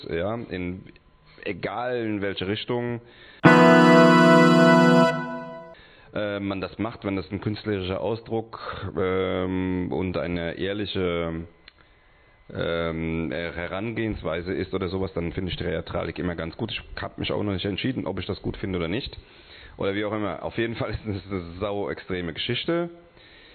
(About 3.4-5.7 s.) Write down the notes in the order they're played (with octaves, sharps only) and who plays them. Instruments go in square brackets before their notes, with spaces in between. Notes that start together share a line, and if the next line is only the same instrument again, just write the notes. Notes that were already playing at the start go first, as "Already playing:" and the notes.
[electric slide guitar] D#3 F3 B3 [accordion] B4 E5 B5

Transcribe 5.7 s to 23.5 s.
äh, man das macht, wenn das ein künstlerischer Ausdruck ähm, und eine ehrliche ähm, äh, Herangehensweise ist oder sowas, dann finde ich Theatralik immer ganz gut. Ich habe mich auch noch nicht entschieden, ob ich das gut finde oder nicht. Oder wie auch immer. Auf jeden Fall ist es eine sau extreme Geschichte